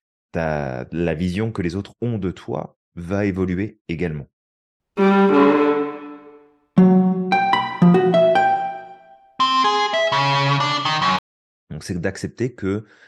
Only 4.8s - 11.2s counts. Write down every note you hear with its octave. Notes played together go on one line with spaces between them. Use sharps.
G3
D3
F#3
G5
B5
F3
F#4
E5
G5
C4
G#4
E5
C#3
D4
D#3
F#2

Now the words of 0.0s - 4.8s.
Ta, la vision que les autres ont de toi va évoluer également.